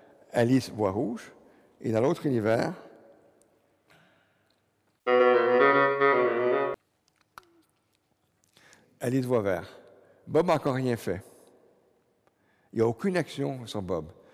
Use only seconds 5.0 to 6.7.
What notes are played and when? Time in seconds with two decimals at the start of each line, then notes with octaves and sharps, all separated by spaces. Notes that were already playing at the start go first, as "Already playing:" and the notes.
5.07 B2
5.20 B2
5.33 A#2
5.47 B2
5.60 C#3
5.73 C#3
6.00 C#3
6.13 B2
6.25 A#2
6.39 B2
6.52 C#3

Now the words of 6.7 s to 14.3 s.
Alice voit vert. Bob n'a encore rien fait. Il n'y a aucune action sur Bob.